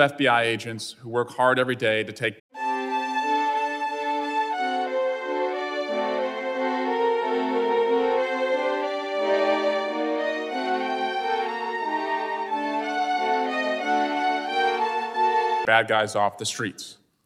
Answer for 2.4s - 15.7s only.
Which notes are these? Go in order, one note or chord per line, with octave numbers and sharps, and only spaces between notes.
C4 G4 A5
A5
D4 A4
A5
D4 A4
A5
C4 F#4 A4 F#5
C5
D4 F#4 A4
D5
A3 C4 F#4 A4
C5
C4 F#4 A4
A#4
A3 C4 F#4 A4
A#4
C4 F#4 A4
C5
D4 G4
D5
A3 D#4 G4
A#3 D#4 F#4
D#5
A3 C4 F#4 F#5
G5
A#3 F#4 A4
A#5
A3 D#4 G4
A3 D4 A4 A5
F#5
A3 C4 F#4 A4
D#5
A3 D4 F#4 A4 F#5
F#5
A#3 F#4 A4 G5
A5
A#3 F#4 A4 A5